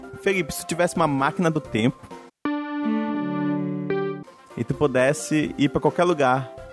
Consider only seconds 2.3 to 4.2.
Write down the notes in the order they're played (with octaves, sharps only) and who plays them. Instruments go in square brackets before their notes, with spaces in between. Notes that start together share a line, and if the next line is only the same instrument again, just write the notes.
[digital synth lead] D4
[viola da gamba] A3
D3 F#3
[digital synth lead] G4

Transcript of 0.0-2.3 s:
Felipe, se tu tivesse uma máquina do tempo